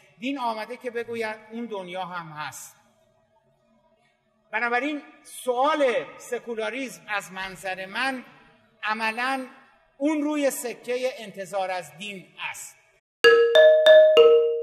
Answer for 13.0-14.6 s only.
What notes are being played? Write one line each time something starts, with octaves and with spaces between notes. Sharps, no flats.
A#4 G#6
D#5
D#5
A#4